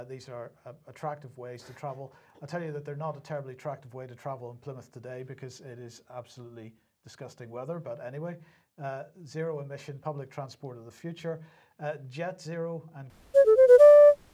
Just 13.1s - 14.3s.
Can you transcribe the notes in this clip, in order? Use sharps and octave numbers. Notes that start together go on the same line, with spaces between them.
C#5
A4
C5
B4
D5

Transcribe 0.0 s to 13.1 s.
these are uh, attractive ways to travel. I'll tell you that they're not a terribly attractive way to travel in Plymouth today because it is absolutely disgusting weather. But anyway, uh, zero emission public transport of the future, uh, jet zero and